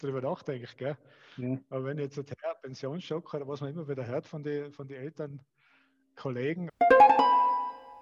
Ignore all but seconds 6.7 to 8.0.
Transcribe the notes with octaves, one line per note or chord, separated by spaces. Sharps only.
F5
C5
G#5
A5
B5